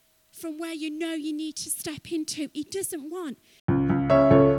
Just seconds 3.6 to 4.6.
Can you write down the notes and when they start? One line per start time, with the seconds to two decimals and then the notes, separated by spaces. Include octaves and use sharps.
3.68 C#2
3.90 C#2
4.10 C#3 C#5 E5
4.30 C#2 A4 C#5